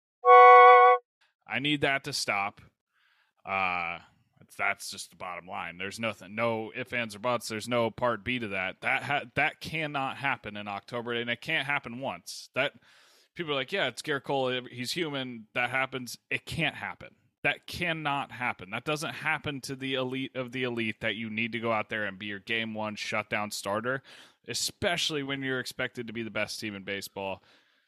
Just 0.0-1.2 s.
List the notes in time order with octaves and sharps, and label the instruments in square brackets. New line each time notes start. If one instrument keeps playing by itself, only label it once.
[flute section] B4 F#5 C#6